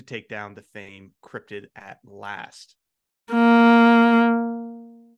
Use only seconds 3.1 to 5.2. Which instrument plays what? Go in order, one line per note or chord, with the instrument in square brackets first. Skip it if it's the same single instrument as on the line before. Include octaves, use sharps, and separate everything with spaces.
[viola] A#3